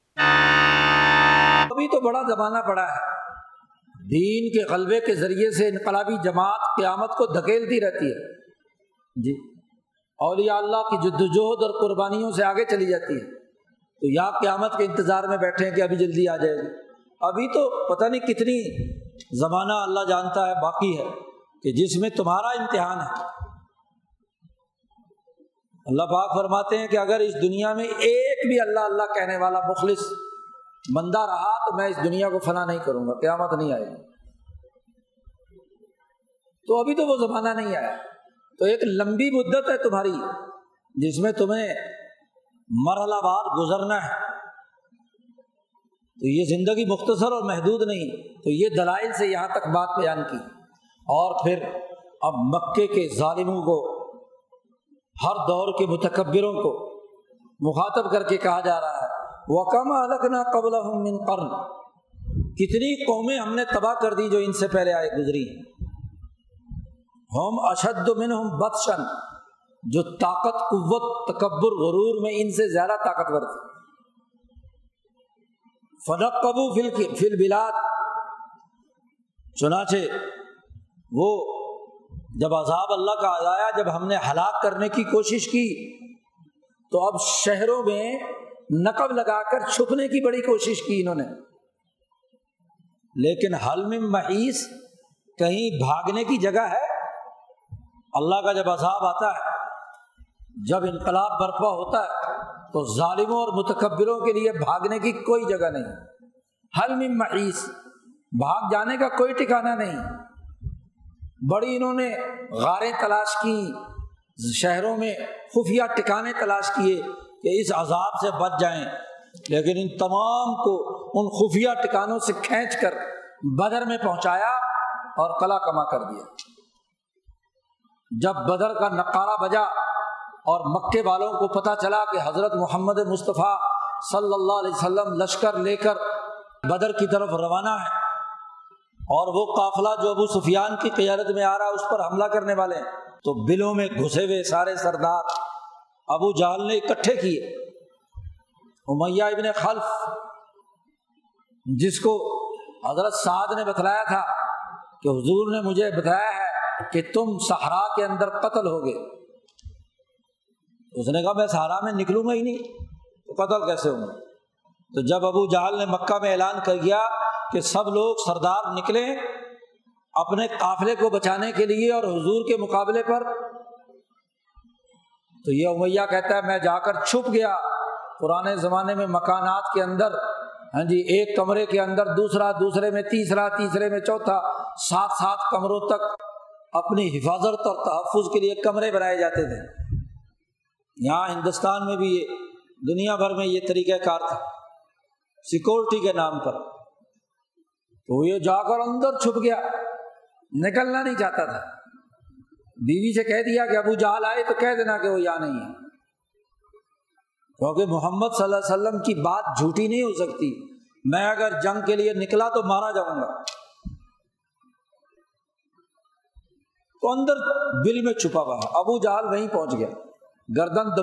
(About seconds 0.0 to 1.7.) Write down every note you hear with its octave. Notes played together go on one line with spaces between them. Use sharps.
D2 D#4 F#5 A5 A#5